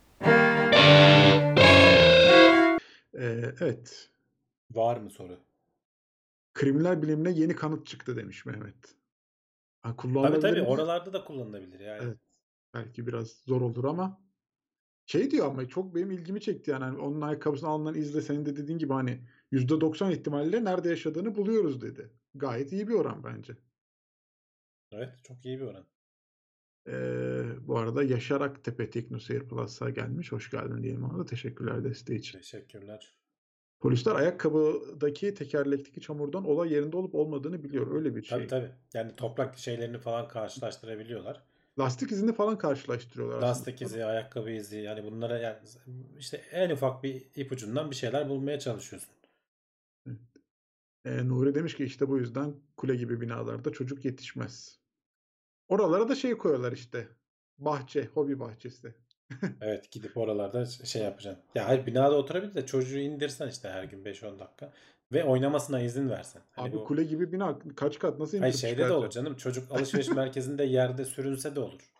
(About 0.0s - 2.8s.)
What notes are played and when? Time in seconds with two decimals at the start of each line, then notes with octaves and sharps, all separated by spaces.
0.22 D#3 G3 A#3
0.73 D3 D4 B4 D5
1.58 F#2 E4 C5 C#5 G#5
1.94 E2
2.26 E4 F#4 F5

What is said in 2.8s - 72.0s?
Ee, evet. Var mı soru? Kriminal bilimine yeni kanıt çıktı demiş Mehmet. Ha, Tabii tabii mi? oralarda da kullanılabilir yani. Evet. Belki biraz zor olur ama şey diyor ama çok benim ilgimi çekti yani Hani onun ayakkabısını alınan izle senin de dediğin gibi hani %90 ihtimalle nerede yaşadığını buluyoruz dedi. Gayet iyi bir oran bence. Evet çok iyi bir oran. Ee, bu arada Yaşar Aktepe Teknoseyir Plus'a gelmiş. Hoş geldin diyelim ona da. Teşekkürler desteği için. Teşekkürler. Polisler ayakkabıdaki tekerlekteki çamurdan olay yerinde olup olmadığını biliyor. Öyle bir şey. Tabii tabii. Yani toprak şeylerini falan karşılaştırabiliyorlar. Lastik izini falan karşılaştırıyorlar aslında. Lastik izi, ayakkabı izi yani bunlara yani işte en ufak bir ipucundan bir şeyler bulmaya çalışıyorsun. Ee, Nuri demiş ki işte bu yüzden kule gibi binalarda çocuk yetişmez. Oralara da şey koyuyorlar işte. Bahçe, hobi bahçesi. Evet gidip oralarda şey yapacaksın. Ya hayır binada oturabilir de çocuğu indirsen işte her gün 5-10 dakika ve oynamasına izin versen. Hani Abi bu- kule gibi bina kaç kat nasıl Hayır indirip şeyde de olur canım. Çocuk alışveriş merkezinde yerde sürünse de olur.